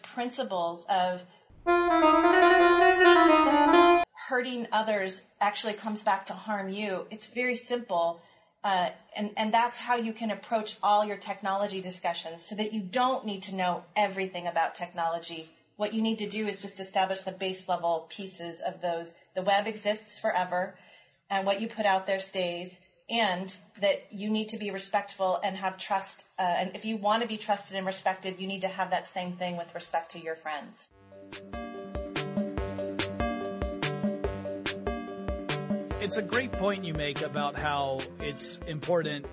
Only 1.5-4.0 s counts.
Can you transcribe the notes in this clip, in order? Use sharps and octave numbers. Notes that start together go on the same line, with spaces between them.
F4
E4
D#4
E4
F4
F#4
F4
F#4
F4
F#4
F#4
F4
E4
D#4
C#4
D4
E4
F4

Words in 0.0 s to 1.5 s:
principles of